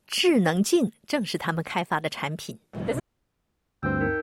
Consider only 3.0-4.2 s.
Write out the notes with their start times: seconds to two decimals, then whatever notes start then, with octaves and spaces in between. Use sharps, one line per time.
3.83 D2 G2 C4 G5 E6 G6
4.01 D#4 A#4